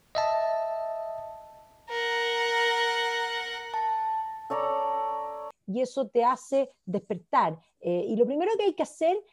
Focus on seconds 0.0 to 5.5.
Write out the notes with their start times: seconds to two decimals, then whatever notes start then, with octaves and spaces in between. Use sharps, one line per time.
0.15 D#5 E5 A5
1.90 A#4 F#5
3.74 A5
4.50 A4 C#5 D5 A#5